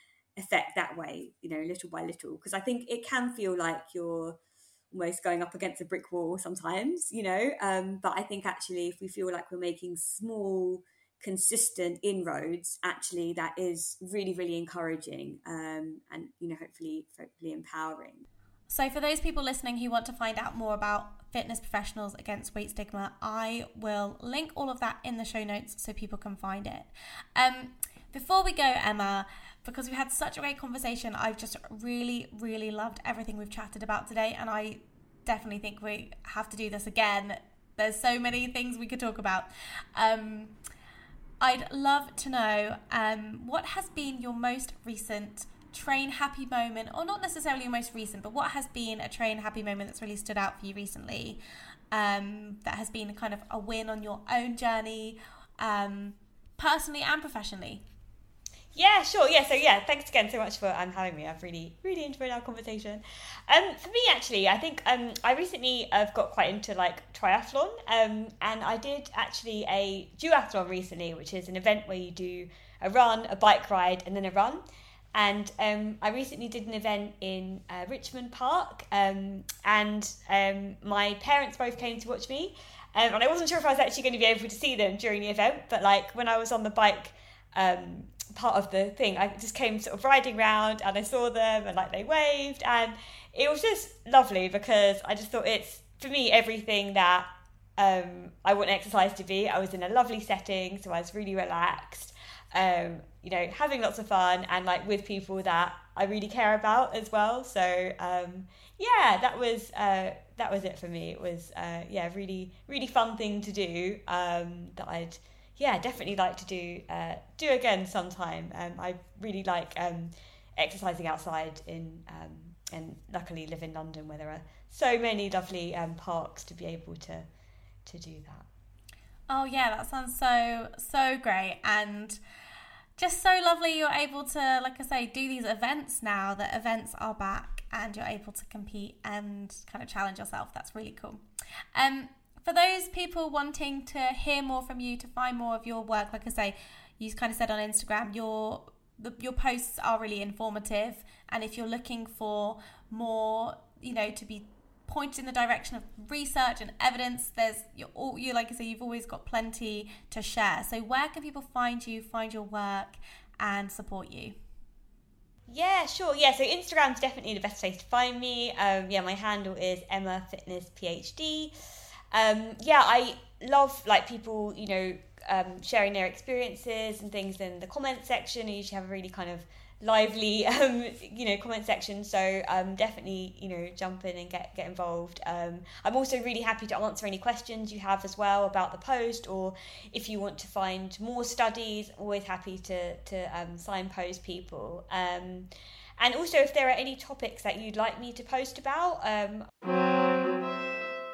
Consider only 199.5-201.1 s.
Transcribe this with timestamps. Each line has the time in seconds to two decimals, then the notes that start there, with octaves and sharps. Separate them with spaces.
199.65 F#3 C4
200.42 C5 E5